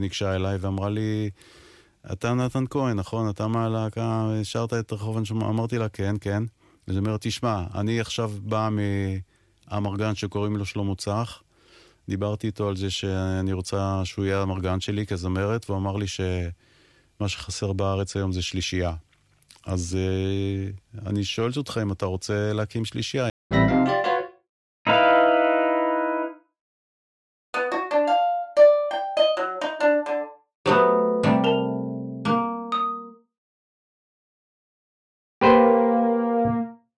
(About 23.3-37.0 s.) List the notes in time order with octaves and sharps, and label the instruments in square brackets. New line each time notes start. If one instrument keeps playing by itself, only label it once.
[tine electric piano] A1 G3 C4 E5 B5 A#6
C3 F3 D#4 F5
F4 G4 D5
F4 F#4 B4 C#5
[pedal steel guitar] D#4 E4 B4 F5
[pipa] B3
F#4
D4
F5
D5
G5
D#5
F#3
D#4
D4
D3
[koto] F#3 A3 B3 [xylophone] G4 C5 D#6
[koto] C3 G3 A3
[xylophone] A#4 A5 F7
[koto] A#3
[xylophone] D#6
[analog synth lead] A#3 [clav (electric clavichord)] G4 B4 C5